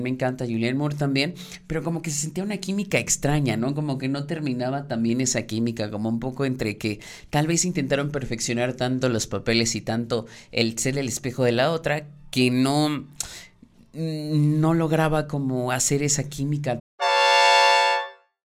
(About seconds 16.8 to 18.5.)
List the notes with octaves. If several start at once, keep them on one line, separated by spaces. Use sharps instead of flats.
G4 B4 C#5 F5 A5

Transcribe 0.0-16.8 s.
me encanta, Julianne Moore también, pero como que se sentía una química extraña, ¿no? Como que no terminaba también esa química, como un poco entre que tal vez intentaron perfeccionar tanto los papeles y tanto el ser el espejo de la otra que no no lograba como hacer esa química